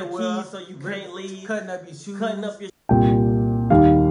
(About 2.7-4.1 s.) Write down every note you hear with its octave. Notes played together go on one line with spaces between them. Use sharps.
C2 A#2 G3 G5
D#2 D#3 G3 F5